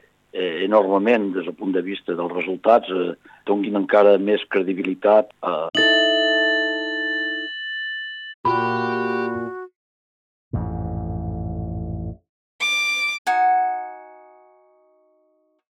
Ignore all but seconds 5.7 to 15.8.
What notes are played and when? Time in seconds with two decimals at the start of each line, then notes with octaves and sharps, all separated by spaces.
5.75 D#4 E4 A4 A6 F#7
8.45 A#2 F#4 G4 G5 B5
10.53 A1 F2 G#2
12.60 D6
13.27 D#4 F#4 F#5 G#5